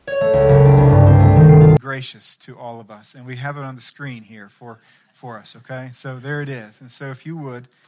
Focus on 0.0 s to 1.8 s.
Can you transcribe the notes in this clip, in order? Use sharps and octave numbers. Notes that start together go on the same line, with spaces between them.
C#5
A3
C#2
F#1
D4
C2
G2
C4
A3
D#3
C7
F4